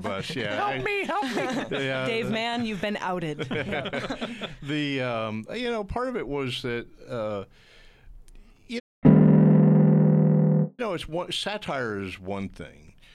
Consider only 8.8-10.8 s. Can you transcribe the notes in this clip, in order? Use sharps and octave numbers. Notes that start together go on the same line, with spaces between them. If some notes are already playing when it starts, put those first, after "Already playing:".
D#3 G3 A3 C4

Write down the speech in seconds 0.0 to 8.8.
bus. Yeah. Help me, help me. Yeah, Dave Mann, you've been outed. the um, you know part of it was that uh, you